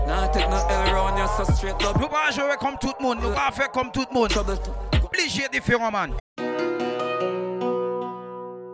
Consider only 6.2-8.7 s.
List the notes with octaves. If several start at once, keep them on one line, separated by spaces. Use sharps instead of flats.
B2 D#4
F4
B2 F#4
D#5
F#3
B3
B3